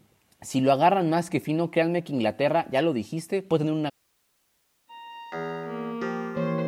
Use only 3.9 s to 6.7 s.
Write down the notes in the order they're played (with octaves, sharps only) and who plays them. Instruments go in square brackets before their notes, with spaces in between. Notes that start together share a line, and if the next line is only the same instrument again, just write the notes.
[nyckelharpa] A#5
[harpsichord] E2
[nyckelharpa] A#3
[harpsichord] F3 [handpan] G4
[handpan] E3 A#3 C#5 [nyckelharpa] C5 C6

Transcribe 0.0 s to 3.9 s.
Si lo agarran más que fino, créanme que Inglaterra, ya lo dijiste, puede tener una